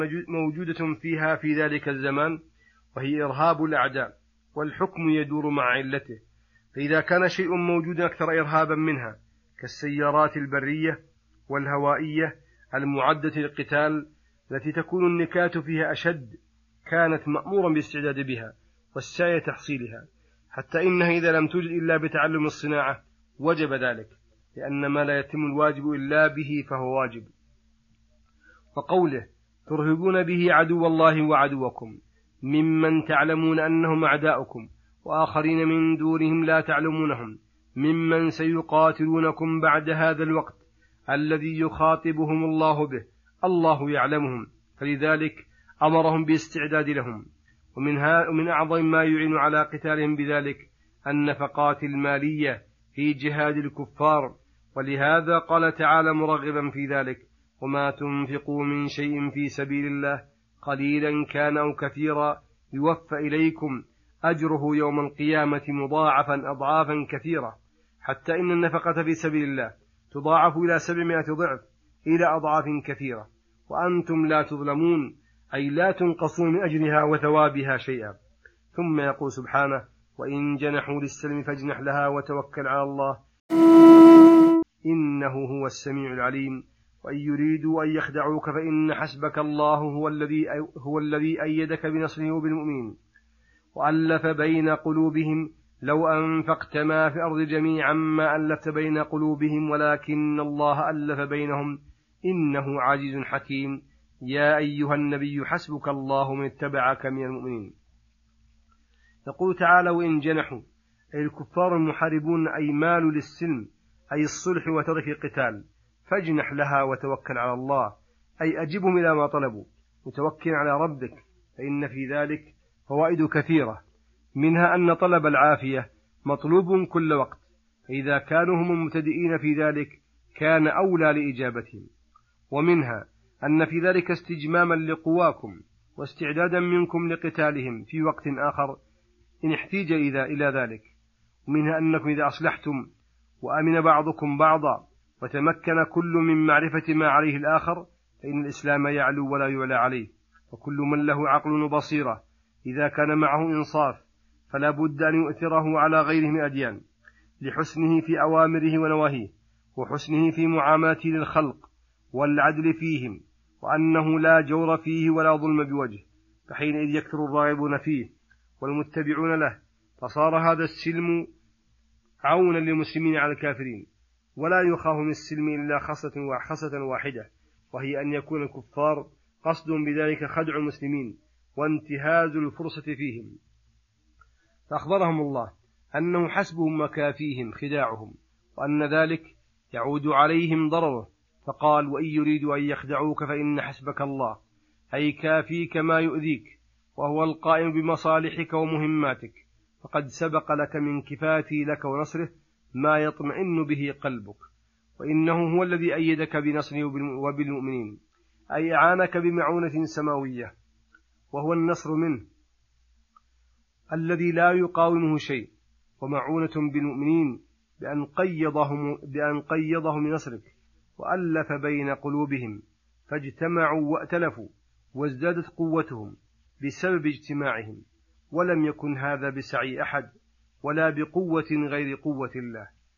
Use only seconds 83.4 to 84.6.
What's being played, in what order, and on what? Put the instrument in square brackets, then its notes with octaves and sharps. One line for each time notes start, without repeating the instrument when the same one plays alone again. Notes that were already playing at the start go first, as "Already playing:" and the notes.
[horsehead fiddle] E4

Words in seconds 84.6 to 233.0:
إنه هو السميع العليم. وإن يريدوا أن يخدعوك فإن حسبك الله هو الذي هو الذي أيدك بنصره وبالمؤمنين وألف بين قلوبهم لو أنفقت ما في الأرض جميعا ما ألفت بين قلوبهم ولكن الله ألف بينهم. إنه عزيز حكيم. يا أيها النبي حسبك الله من اتبعك من المؤمنين. يقول تعالى وإن جنحوا. أي الكفار المحاربون أي مالوا للسلم أي الصلح وترك القتال فاجنح لها وتوكل على الله. أي أجبهم إلى ما طلبوا. وتوكل على ربك. فإن في ذلك فوائد كثيرة. منها أن طلب العافية مطلوب كل وقت فإذا كانوا هم المبتدئين في ذلك كان أولى لإجابتهم. ومنها أن في ذلك استجماما لقواكم واستعدادا منكم لقتالهم في وقت آخر إن احتيج إذا إلى ذلك. ومنها أنكم إذا أصلحتم وأمن بعضكم بعضا وتمكن كل من معرفة ما عليه الآخر فإن الإسلام يعلو ولا يعلى عليه. وكل من له عقل وبصيرة إذا كان معه إنصاف فلا بد أن يؤثره على غيره من الأديان لحسنه في أوامره ونواهيه وحسنه في معاملته للخلق والعدل فيهم وأنه لا جور فيه ولا ظلم بوجه فحينئذ يكثر الراغبون فيه والمتبعون له فصار هذا السلم عونا للمسلمين على الكافرين ولا يخاف من السلم إلا خصة واحدة وهي أن يكون الكفار قصد بذلك خدع المسلمين وانتهاز الفرصة فيهم. فأخبرهم الله أنه حسبهم مكافيهم خداعهم وأن ذلك يعود عليهم ضرره. فقال وإن يريدوا أن يخدعوك فإن حسبك الله أي كافيك ما يؤذيك وهو القائم بمصالحك ومهماتك. فقد سبق لك من كفاته لك ونصره ما يطمئن به قلبك وإنه هو الذي أيدك بنصره وبالمؤمنين أي أعانك بمعونة سماوية وهو النصر منه. الذي لا يقاومه شيء ومعونة بالمؤمنين بأن قيضهم بأن قيضهم لنصرك وألف بين قلوبهم فاجتمعوا وائتلفوا وازدادت قوتهم بسبب اجتماعهم ولم يكن هذا بسعي أحد ولا بقوة غير قوة الله.